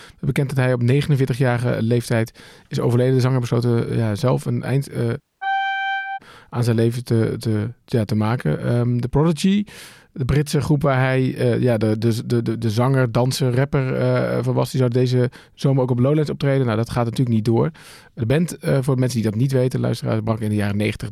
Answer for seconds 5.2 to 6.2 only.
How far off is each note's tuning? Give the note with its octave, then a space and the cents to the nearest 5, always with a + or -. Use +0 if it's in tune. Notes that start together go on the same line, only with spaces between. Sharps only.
G5 -5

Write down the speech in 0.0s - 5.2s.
Bekend dat hij op 49-jarige leeftijd is overleden. De zanger besloten ja, zelf een eind